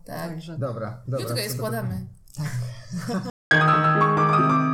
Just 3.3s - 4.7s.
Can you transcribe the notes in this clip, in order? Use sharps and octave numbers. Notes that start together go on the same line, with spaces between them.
D#3 G#6
D#6
E6
D#3
E6
G#3
C#6
D#3 D6
D6
D#6
C3
D6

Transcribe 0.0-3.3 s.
Tak. Także Dobra, dobra. Jutro je składamy.